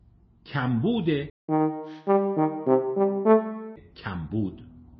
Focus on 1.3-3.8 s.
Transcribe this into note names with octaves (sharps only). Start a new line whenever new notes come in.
D#3
G3
D#3
C3
G3
A3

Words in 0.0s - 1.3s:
کمبود